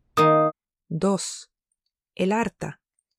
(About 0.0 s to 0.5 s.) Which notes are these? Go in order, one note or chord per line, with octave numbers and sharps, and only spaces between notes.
D#3 A#3 D#4 D#6